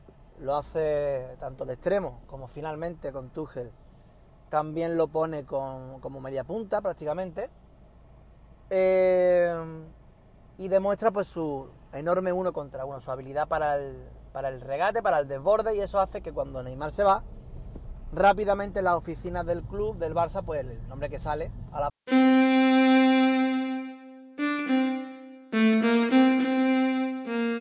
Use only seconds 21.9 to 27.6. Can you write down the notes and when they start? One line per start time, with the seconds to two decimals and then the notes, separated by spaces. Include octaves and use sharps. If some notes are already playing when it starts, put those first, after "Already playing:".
22.09 C4
24.39 D4
24.68 C4
25.53 A3
25.83 A#3
26.11 C4
26.41 C4
27.27 A#3